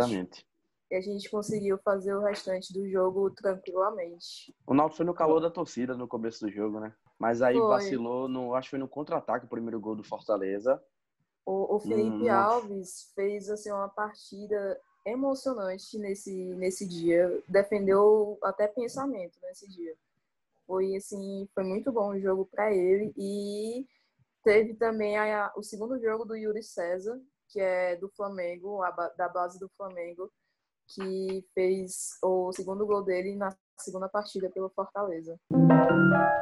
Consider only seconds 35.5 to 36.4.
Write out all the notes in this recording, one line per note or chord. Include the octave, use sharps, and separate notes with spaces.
D#3 E3 C4
B4 C5 D#5 E5 G5 A#5
C2 D3 F#3 E4 F6
D5 E5 F5 G#5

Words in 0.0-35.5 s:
A gente, e a gente conseguiu fazer o restante do jogo tranquilamente. O Náutico foi no calor da torcida no começo do jogo, né? Mas aí foi. vacilou, no, acho que foi no contra-ataque o primeiro gol do Fortaleza. O, o Felipe hum, Alves fez assim uma partida emocionante nesse nesse dia, defendeu até pensamento nesse dia. Foi assim, foi muito bom o jogo para ele e teve também a, o segundo jogo do Yuri César, que é do Flamengo, a, da base do Flamengo, que fez o segundo gol dele na segunda partida pelo Fortaleza.